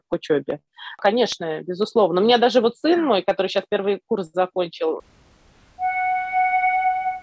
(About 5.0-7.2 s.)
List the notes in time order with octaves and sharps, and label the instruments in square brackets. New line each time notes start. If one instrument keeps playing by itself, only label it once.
[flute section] F#5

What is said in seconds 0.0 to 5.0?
к учебе. Конечно, безусловно. У меня даже вот сын мой, который сейчас первый курс закончил,